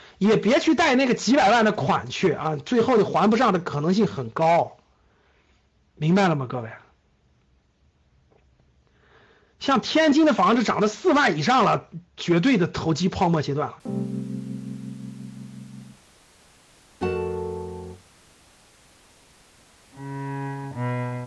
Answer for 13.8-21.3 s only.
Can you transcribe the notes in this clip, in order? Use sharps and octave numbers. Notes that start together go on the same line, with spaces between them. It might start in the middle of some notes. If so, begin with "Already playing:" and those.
C3 G3 A3 C4
F2 A3 F#4 A#4 F#5 A5
C#3
B2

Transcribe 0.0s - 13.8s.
也别去贷那个几百万的款去啊！最后你还不上的可能性很高，明白了吗，各位？像天津的房子涨到四万以上了，绝对的投机泡沫阶段了。